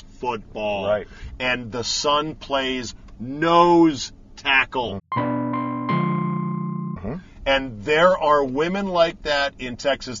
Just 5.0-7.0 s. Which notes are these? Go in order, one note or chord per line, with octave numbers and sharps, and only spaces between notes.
C6
B2 B3 D4 B5
C6
D3 F3 G#3 C6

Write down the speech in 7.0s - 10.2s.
Mm-hmm. And there are women like that in Texas.